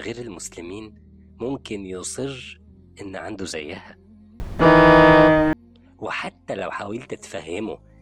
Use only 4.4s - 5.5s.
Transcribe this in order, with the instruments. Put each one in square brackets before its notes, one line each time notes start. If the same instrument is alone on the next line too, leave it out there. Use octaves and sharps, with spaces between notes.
[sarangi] D#3 [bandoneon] E3